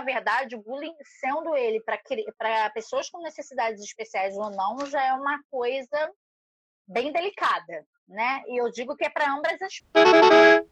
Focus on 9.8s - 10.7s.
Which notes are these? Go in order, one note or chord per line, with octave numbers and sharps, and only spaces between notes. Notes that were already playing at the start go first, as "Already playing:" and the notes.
E4 G#4
F#4 A4
E4 G#4
F#4 A4
E4 G#4